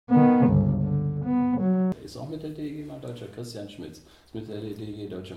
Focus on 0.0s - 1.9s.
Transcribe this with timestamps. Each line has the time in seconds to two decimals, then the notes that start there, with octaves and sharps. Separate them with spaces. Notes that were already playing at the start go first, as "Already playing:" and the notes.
0.10 D#3 B3
0.47 G1 C#2
0.82 D3
1.25 B3
1.60 F#3